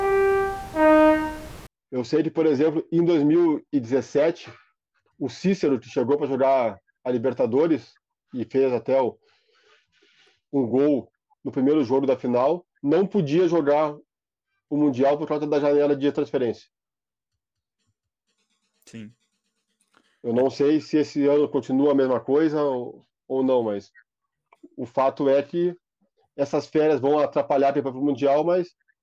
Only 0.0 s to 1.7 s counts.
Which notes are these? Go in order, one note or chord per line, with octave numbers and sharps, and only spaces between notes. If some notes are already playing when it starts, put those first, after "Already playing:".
Already playing: G4
D#4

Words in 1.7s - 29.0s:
Eu sei que, por exemplo, em 2017, o Cícero, que chegou para jogar a Libertadores e fez até o, um gol no primeiro jogo da final, não podia jogar o Mundial por causa da janela de transferência. Sim. Eu não sei se esse ano continua a mesma coisa ou, ou não, mas o fato é que essas férias vão atrapalhar para o Mundial, mas